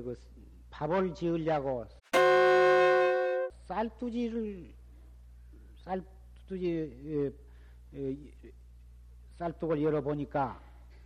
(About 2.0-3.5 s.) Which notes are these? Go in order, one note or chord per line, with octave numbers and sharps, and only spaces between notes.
F#4 C5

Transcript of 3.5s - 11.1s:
쌀두지를 쌀두지 쌀독을 열어보니까